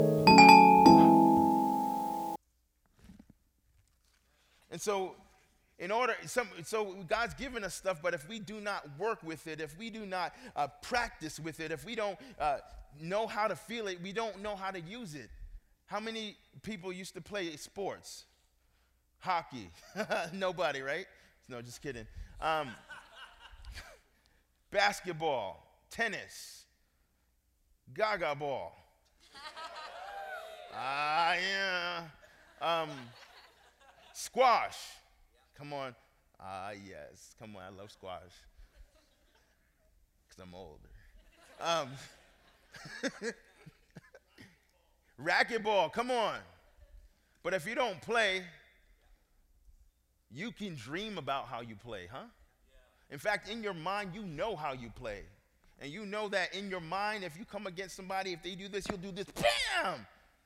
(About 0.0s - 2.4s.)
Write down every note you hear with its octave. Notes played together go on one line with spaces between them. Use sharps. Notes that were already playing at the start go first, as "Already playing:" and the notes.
Already playing: D#3 A3 D#4 G#4 C#5
F#3 A3 C#4 A5
G#5
A5
E3 G#3 C4 E4 A5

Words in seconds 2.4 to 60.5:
And so in order some, so god's given us stuff but if we do not work with it if we do not uh, practice with it if we don't uh, know how to feel it we don't know how to use it. How many people used to play sports? Hockey. Nobody right? No just kidding. Um, basketball tennis gaga ball. Ah yeah. Um, squash Come on. Ah, yes. Come on. I love squash because I'm older. Um, racquetball. Come on. But if you don't play, you can dream about how you play, huh? In fact, in your mind, you know how you play. And you know that in your mind, if you come against somebody, if they do this, you'll do this, bam,